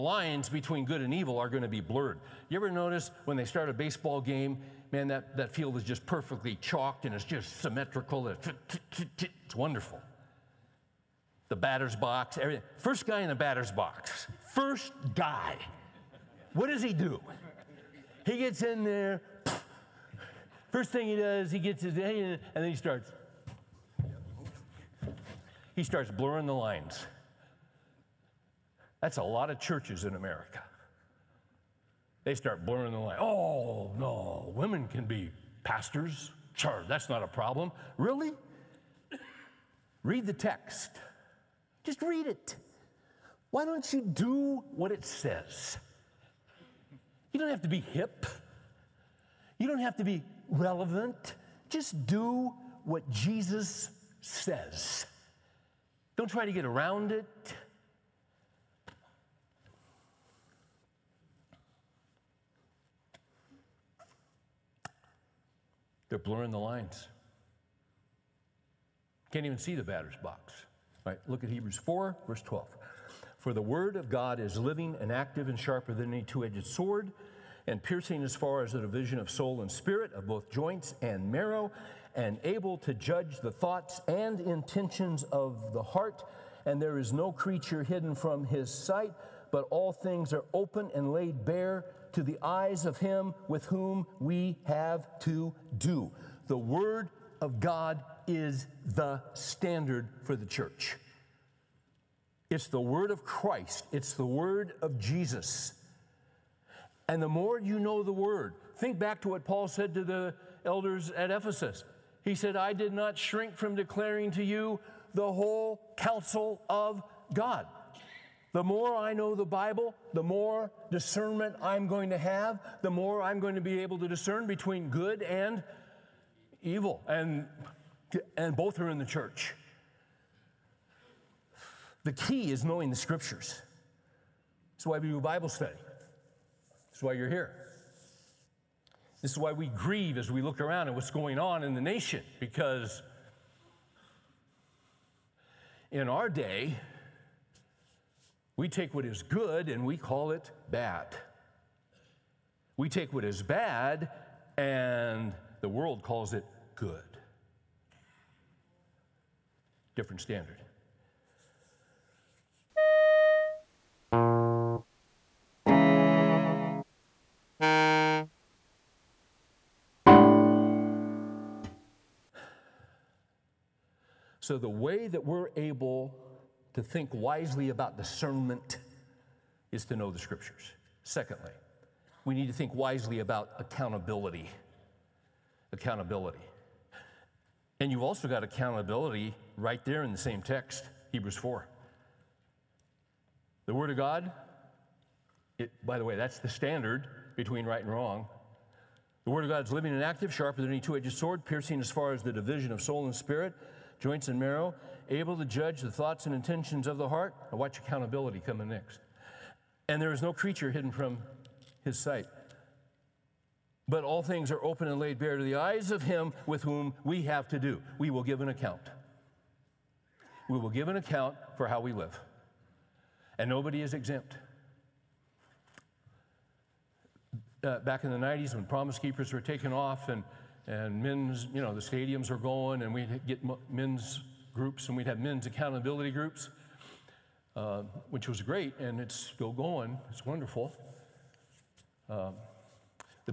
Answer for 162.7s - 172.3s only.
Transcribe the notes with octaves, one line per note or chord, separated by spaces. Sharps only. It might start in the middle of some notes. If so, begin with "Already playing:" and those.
D#5
A#2
C#3 E3 G#3 A#5
D#3
A2 D4 G4 F#5 B5 C6